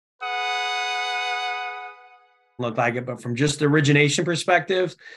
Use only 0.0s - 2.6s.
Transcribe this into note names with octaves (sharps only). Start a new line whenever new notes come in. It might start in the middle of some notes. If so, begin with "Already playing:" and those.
G#4 B4 F#5 D#6